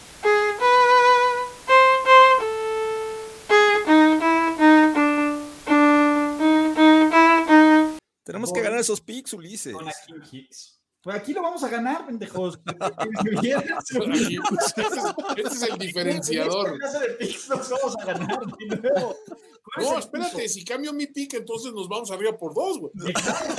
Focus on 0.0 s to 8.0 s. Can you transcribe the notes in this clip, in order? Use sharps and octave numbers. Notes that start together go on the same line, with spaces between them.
G#4
B4
C5
C5
A4
G#4
D#4
E4
D#4
D4
D4
D#4
D#4
E4
D#4